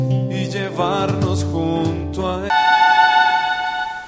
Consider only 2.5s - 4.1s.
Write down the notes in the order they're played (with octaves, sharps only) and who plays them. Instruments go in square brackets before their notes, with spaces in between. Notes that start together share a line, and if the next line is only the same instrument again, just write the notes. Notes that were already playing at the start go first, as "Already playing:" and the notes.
Already playing: [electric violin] F#5 [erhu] A5